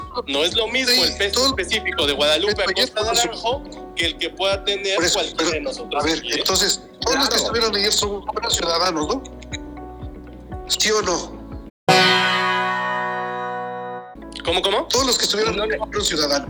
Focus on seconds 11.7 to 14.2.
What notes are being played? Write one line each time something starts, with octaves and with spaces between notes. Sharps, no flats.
B2 F#3 B3